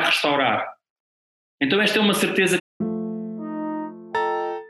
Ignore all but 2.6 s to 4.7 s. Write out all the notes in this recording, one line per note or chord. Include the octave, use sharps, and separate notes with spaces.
F3 A3
D#4
F4 A4 D#5 G5 A#5 A6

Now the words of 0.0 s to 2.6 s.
restaurar. Então, esta é uma certeza